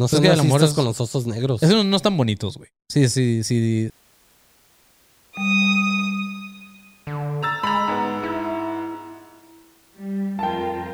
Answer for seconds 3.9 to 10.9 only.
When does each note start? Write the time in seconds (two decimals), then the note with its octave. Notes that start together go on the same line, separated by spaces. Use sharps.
5.37 G3 D#6
7.07 D3
7.43 A#5 E6 A6
7.63 G#3 A#5 B5
7.88 G#2 B3
8.23 E4
9.94 G3
10.39 F2 F4 A#4 G5 A5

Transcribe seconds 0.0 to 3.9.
No Es sean que a lo mejor racistas es- con los osos negros. Esos no están bonitos, güey. Sí, sí, sí.